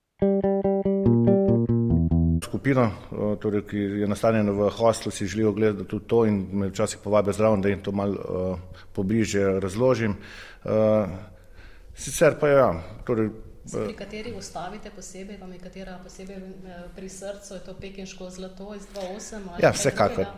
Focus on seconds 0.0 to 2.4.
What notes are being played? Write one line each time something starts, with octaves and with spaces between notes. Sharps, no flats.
G3
G3
G3
G3
A#2
G3
A#2
A#2
E2
E2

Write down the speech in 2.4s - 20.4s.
skupino, uh, torej, ki je nastanjena v hostlu, si želijo gledati tudi to in me včasih povabijo zraven, da jim to malo uh, pobliže razložim. Uh, sicer pa ja, torej, Se pri kateri ustavite posebej, vam je katera posebej eh, pri srcu, je to pekinško zlato iz 2.8? Ja, vsekakor.